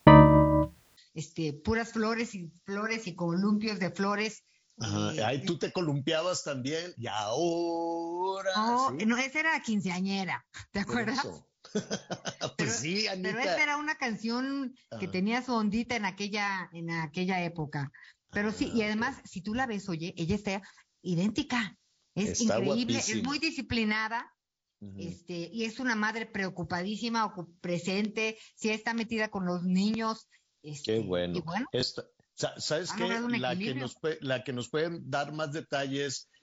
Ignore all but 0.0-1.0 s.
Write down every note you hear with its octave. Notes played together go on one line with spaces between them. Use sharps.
D2 D#4 D5 B5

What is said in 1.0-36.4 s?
este, puras flores y flores y columpios de flores? Ajá. Eh, Ay, tú te columpiabas también y ahora. No, ¿sí? no, esa era quinceañera, ¿te acuerdas? pues sí, Anita. Pero esta era una canción que Ajá. tenía su ondita en aquella, en aquella época. Pero sí, Ah, y además, si tú la ves, oye, ella está idéntica. Es Está increíble, guapísima. es muy disciplinada. Este, y es una madre preocupadísima, ocu- presente, sí está metida con los niños. Este, Qué bueno. Y bueno, Esta- sa- ¿Sabes qué? La que, nos puede, la que nos pueden dar más detalles